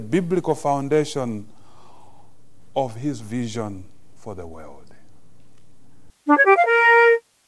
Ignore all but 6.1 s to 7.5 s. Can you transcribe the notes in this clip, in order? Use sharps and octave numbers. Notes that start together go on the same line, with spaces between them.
D4
C#5
G4
F5
A#4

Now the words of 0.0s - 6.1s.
biblical foundation of His vision for the world.